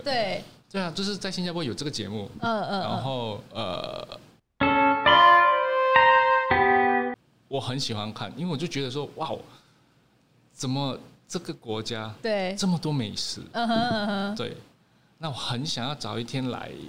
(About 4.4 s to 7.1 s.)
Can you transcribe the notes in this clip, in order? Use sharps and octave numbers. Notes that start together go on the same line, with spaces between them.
C#4 A4
F4 D5 B5 C6
C5
A#5
B3 G4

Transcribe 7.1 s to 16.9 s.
我很喜欢看，因为我就觉得说，哇，怎么这个国家对这么多美食？嗯哼嗯哼。对。那我很想要找一天来